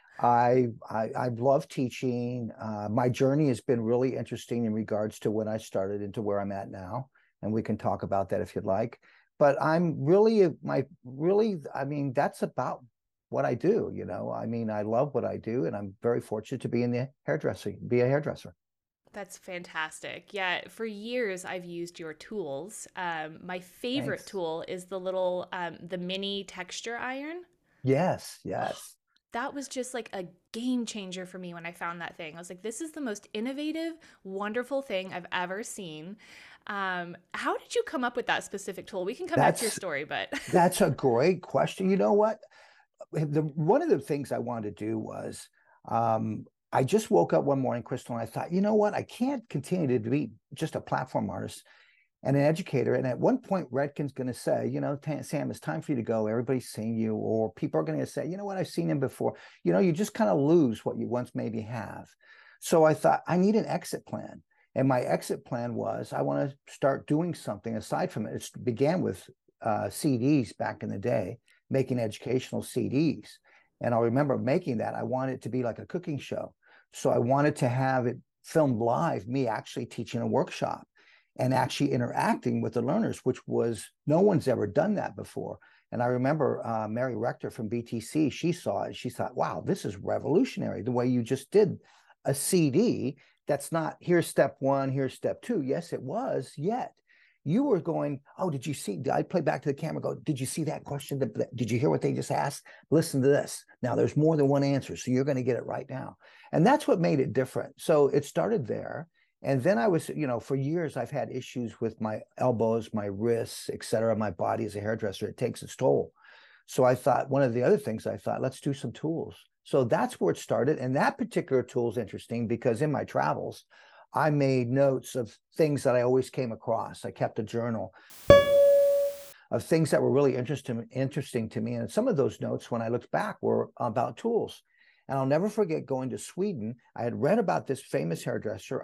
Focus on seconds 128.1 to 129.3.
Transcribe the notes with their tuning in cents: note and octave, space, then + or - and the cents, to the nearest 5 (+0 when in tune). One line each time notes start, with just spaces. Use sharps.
C#5 +35